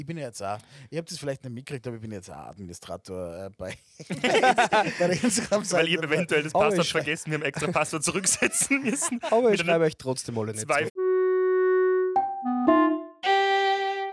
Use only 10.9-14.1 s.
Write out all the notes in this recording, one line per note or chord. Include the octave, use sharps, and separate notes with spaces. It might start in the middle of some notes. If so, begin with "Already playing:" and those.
F#4
G5
B3
D#4 F4 E5
G4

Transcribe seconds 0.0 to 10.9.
Ich bin ja jetzt auch, ihr habt es vielleicht nicht mitgekriegt, aber ich bin jetzt auch Administrator äh, bei, bei der Instagram-Seite. Weil ihr eventuell das Passwort vergessen, wir haben extra Passwort zurücksetzen müssen. Aber ich schreibe euch trotzdem alle nicht zurück.